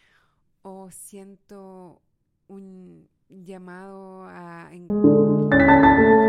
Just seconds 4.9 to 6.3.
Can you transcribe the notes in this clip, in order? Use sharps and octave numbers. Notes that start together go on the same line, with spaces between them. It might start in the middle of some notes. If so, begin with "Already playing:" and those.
Already playing: G#3
D3
C#4 A6
B6
A5 A6
A5 A6
A3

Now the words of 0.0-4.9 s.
o siento un llamado a,